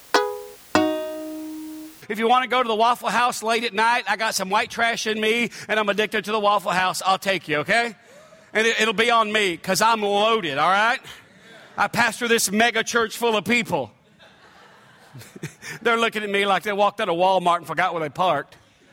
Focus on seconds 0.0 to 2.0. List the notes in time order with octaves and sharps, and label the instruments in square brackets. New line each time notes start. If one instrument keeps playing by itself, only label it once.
[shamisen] G#4 B4
[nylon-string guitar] D#4 [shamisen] F#4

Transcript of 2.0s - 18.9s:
If you want to go to the Waffle House late at night, I got some white trash in me and I'm addicted to the Waffle House. I'll take you, okay? And it, will be on me because I'm loaded, all right? I pastor this mega church full of people. They're looking at me like they walked out of Walmart and forgot where they parked.